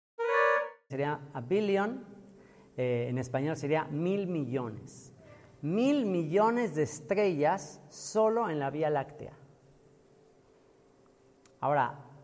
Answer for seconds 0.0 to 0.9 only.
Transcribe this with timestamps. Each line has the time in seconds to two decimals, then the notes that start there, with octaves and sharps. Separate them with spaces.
0.19 A#4
0.24 B4
0.28 C#5
0.33 D5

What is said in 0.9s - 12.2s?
sería a billion. Eh, en español sería mil millones. Mil millones de estrellas solo en la Vía Láctea. Ahora,